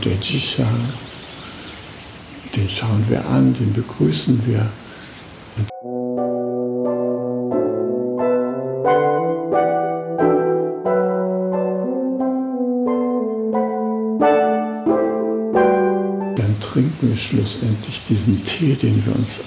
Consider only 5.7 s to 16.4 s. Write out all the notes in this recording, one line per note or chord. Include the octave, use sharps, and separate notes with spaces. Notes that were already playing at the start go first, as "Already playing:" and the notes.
Already playing: C5 F#5
B2
G4 D5 F#5
G4 D5 A5 C6
B2
A2 D4 F#4 C5 E5 A5
B2
B4 E5 A5 C6
C3
D3 B4 F#5 C6
E3
G4 D5 F#5
E3 D4 F#4 A4 E5 G5
F#3 B4 E5 G5 B5
B4 D5 A5 C6
C4
C4 C5 E5 G5 C6
B3
A4 D5 A5 C6
A3
A3 C5 F#5 B5
A3 D4 A4 D5 F#5 A5
A3 E4 G4 C5
G3 F#4 B4 D5 G5 C6
A5